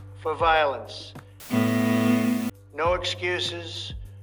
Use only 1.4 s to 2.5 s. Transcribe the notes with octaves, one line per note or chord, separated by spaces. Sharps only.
A2 B3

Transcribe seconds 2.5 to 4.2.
No excuses,